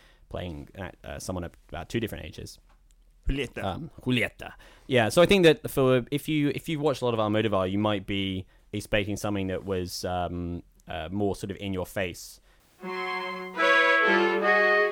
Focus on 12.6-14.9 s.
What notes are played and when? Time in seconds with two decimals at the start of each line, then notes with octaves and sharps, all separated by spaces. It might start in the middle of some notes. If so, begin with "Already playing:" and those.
12.84 F#3 C6
13.58 E4 B4 C#5
14.03 G3 F4 A4
14.43 F#4 G#4 D#5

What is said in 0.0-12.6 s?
playing uh, uh, someone at about two different ages Julieta. um, Julieta. Yeah, so I think that for if you if you watched a lot of Almodovar, you might be expecting something that was um, uh, more sort of in your face.